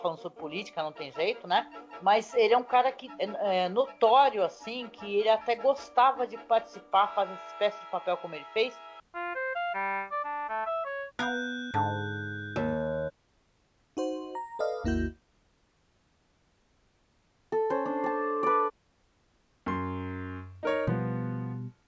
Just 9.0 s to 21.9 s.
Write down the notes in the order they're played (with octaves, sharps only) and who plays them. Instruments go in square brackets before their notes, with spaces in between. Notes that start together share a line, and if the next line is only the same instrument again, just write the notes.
[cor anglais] F4
C5
F5
G3
D5
D4
A3
E5
C#5
[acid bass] B3 [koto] A#4 F5 [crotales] F#6 G6
[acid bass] G#2 [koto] D3
[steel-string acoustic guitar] D#2 [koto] E5
[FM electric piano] D#4 F#4 C5
A#5
A4 B4 D5 D#5 F5
G#1 D#2 A#3 E4 F#4 G6
[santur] A4
C#4 C5
D4
D5 A5
B4 D5
[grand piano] F#2 C6
D#4 A#4 C#5
[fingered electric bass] B2 G3 [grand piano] F3 B3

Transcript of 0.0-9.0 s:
falando sobre política, não tem jeito, né? Mas ele é um cara que é, é notório, assim, que ele até gostava de participar, fazer essa espécie de papel como ele fez,